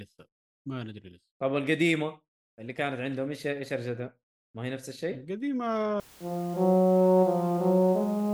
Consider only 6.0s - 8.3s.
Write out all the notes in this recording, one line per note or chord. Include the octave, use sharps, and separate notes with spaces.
F3
F#3
F3
F#3
G#3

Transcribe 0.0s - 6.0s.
لسه ما ندري لسه. طب القديمه اللي كانت عندهم إيش إيش ارجتها؟ ما هي نفس الشيء؟ القديمة